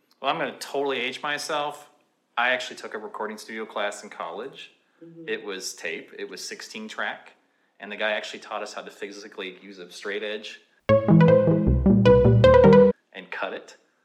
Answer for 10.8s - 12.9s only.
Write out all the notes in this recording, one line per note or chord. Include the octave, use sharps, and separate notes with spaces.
A2 C#5
E3 G#3
B4
A2 C5
E3 G#3
C2
A#2 G3
C2 B4
A#2 G3
D#2 C5
B4
D#3 G3 A#4
B4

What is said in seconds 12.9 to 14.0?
and cut it